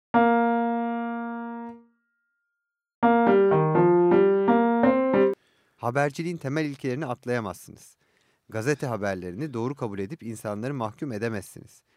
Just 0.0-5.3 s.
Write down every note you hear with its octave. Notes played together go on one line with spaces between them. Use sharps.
A#3
A#3
G3
D#3
F3
G3
A#3
C4
G3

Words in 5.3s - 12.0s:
Haberciliğin temel ilkelerini atlayamazsınız. Gazete haberlerini doğru kabul edip insanları mahkum edemezsiniz.